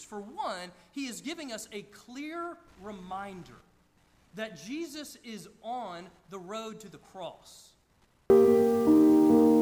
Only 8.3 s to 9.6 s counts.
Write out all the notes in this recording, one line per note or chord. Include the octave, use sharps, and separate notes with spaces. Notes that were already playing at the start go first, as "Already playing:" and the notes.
Already playing: A#3 G4
A#3
D#4
A#3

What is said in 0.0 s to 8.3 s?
For one, he is giving us a clear reminder that Jesus is on the road to the cross.